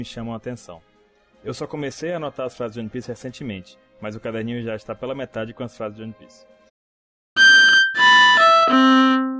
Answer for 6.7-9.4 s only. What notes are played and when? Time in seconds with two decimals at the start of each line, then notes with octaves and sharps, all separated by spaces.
7.38 G6
7.98 B5 A6
8.39 E5
8.70 C4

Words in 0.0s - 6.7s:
chamam a atenção. Eu só comecei a anotar as frases de One Piece recentemente, mas o caderninho já está pela metade com as frases de One Piece.